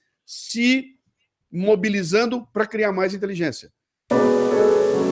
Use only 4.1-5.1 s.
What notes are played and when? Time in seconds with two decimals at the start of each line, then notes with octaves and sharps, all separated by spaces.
4.11 B2 G#3 B3 B4 D5
4.51 B2 G#3 B3 A4 C#5
4.91 C#3 F#3 A3